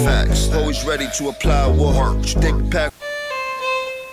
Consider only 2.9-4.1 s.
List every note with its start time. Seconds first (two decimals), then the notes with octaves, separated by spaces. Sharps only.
3.01 D5
3.30 C5
3.60 C5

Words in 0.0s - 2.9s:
Facts. Always ready to apply war. The pack